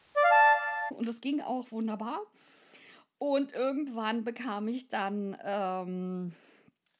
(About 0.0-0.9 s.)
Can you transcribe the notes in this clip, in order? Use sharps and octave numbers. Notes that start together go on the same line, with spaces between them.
D5
F5
A5